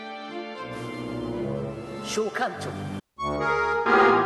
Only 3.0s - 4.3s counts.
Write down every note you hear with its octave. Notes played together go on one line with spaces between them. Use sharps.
D2 C#6
G#4 A#4
A2 A#3 B3 F4 G4 G#4
E3